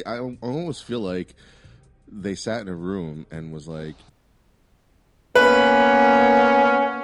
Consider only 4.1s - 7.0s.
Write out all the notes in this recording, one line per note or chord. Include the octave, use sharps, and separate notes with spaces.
A#3 B3 C#4 B4